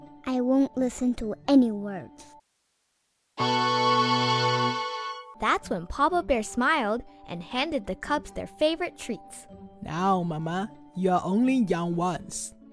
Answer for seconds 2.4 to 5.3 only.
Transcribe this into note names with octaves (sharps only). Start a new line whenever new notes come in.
B2 A4 B4 C#6 F#6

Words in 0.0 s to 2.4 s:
I won't listen to any words.